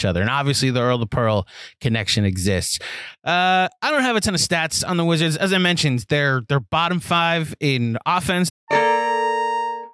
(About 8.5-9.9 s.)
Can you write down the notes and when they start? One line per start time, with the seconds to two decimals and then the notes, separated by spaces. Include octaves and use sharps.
8.71 A#3 A4 D5 A#5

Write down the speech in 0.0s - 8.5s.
other. And obviously, the Earl the Pearl connection exists. Uh, I don't have a ton of stats on the Wizards. As I mentioned, they're they're bottom five in offense.